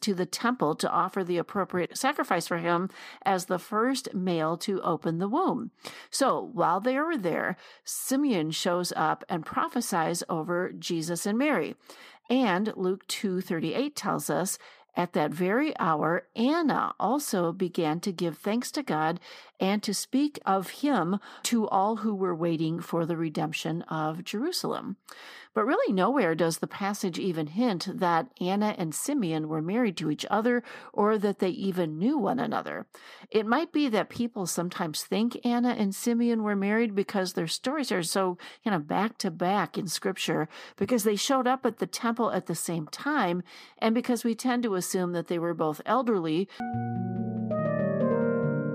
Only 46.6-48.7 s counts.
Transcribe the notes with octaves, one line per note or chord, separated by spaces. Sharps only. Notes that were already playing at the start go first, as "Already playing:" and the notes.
Already playing: A#3 F#5
A#2
F#3
A3
A3
D#5
D#3
D5
G3 C#5
A#3 C5
A#4
A#3
D3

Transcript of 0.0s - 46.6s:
to the temple to offer the appropriate sacrifice for him as the first male to open the womb. So while they were there, Simeon shows up and prophesies over Jesus and Mary. And Luke 2:38 tells us at that very hour, Anna also began to give thanks to God and to speak of him to all who were waiting for the redemption of Jerusalem. But really nowhere does the passage even hint that Anna and Simeon were married to each other or that they even knew one another. It might be that people sometimes think Anna and Simeon were married because their stories are so, you know, back to back in scripture because they showed up at the temple at the same time and because we tend to assume that they were both elderly.